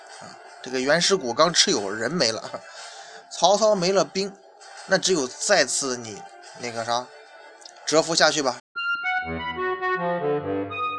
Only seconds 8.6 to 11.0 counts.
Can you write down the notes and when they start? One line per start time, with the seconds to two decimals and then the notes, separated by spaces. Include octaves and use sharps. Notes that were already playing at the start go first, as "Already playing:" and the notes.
8.76 F6
9.04 F#5
9.23 E2
9.39 B5
9.57 F#4
9.80 F#4
9.97 F3
10.20 D3
10.40 G2
10.71 D#6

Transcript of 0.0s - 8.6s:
啊！这个原始股刚持有人没了，曹操没了兵，那只有再次你那个啥蛰伏下去吧。